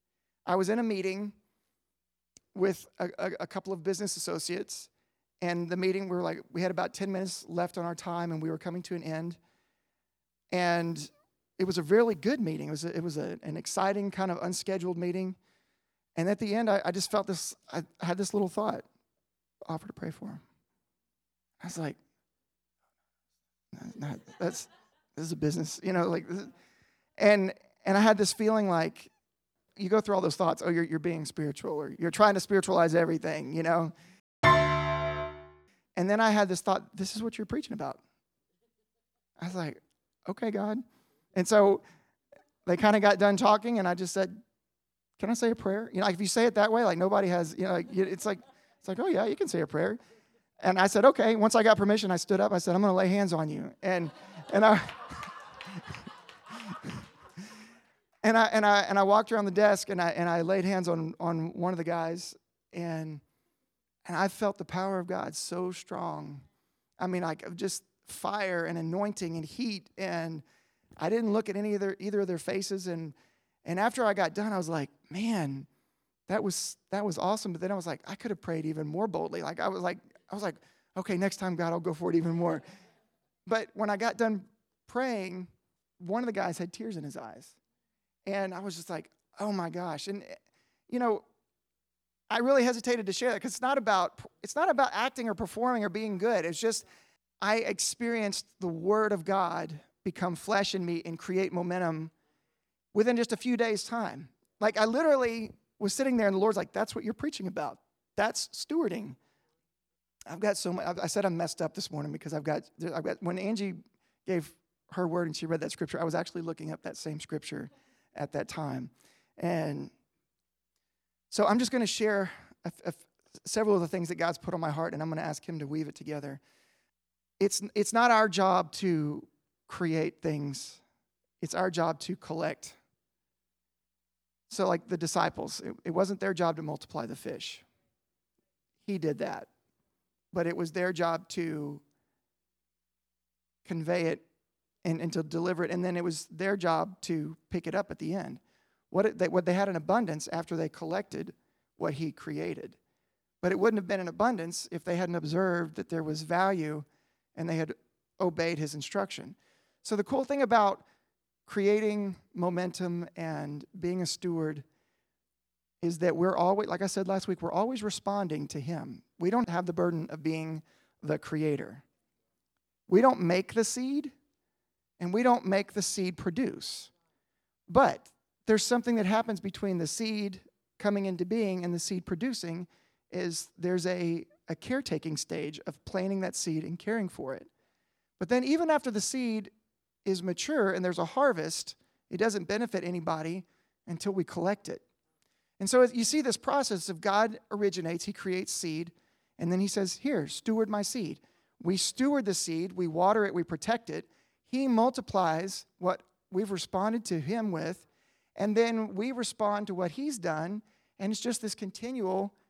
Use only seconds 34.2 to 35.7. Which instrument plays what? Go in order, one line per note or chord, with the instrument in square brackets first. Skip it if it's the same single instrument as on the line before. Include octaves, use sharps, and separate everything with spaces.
[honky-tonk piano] D2 E5 C6 A6 C7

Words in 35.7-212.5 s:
And then I had this thought: this is what you're preaching about. I was like, okay, God. And so they kind of got done talking, and I just said, "Can I say a prayer?" You know, like if you say it that way, like nobody has, you know, like it's like it's like, oh yeah, you can say a prayer. And I said, okay. Once I got permission, I stood up. I said, I'm going to lay hands on you. And and I. and I and I and I walked around the desk and I and I laid hands on on one of the guys and and I felt the power of God so strong. I mean, like just fire and anointing and heat and I didn't look at any of their either of their faces and and after I got done I was like, man, that was that was awesome. But then I was like, I could have prayed even more boldly. Like I was like I was like, okay, next time God, I'll go for it even more. But when I got done praying, one of the guys had tears in his eyes. And I was just like, oh my gosh. And, you know, I really hesitated to share that because it's not about it's not about acting or performing or being good. It's just I experienced the word of God become flesh in me and create momentum within just a few days' time. Like I literally was sitting there and the Lord's like, that's what you're preaching about. That's stewarding. I've got so much I said I'm messed up this morning because I've got I've got when Angie gave her word and she read that scripture, I was actually looking up that same scripture at that time. And so I'm just going to share a, a, several of the things that God's put on my heart, and I'm going to ask Him to weave it together. It's, it's not our job to create things, it's our job to collect. So, like the disciples, it, it wasn't their job to multiply the fish, He did that. But it was their job to convey it and, and to deliver it. And then it was their job to pick it up at the end. What, it, they, what they had in abundance after they collected what he created. But it wouldn't have been in abundance if they hadn't observed that there was value and they had obeyed his instruction. So, the cool thing about creating momentum and being a steward is that we're always, like I said last week, we're always responding to him. We don't have the burden of being the creator. We don't make the seed, and we don't make the seed produce. But there's something that happens between the seed coming into being and the seed producing is there's a, a caretaking stage of planting that seed and caring for it. But then even after the seed is mature and there's a harvest, it doesn't benefit anybody until we collect it. And so you see this process of God originates, he creates seed, and then he says, Here, steward my seed. We steward the seed, we water it, we protect it, he multiplies what we've responded to Him with, and then we respond to what He's done, and it's just this continual